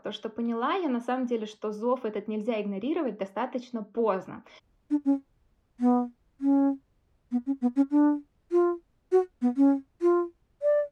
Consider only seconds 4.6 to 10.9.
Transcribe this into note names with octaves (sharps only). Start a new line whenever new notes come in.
D4
C#4
B3
C#4
B3
C#4
B3
C#4
D4
F4
F#4
B3
C#4
F4
D5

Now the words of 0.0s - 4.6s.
То, что поняла я на самом деле, что зов этот нельзя игнорировать достаточно поздно,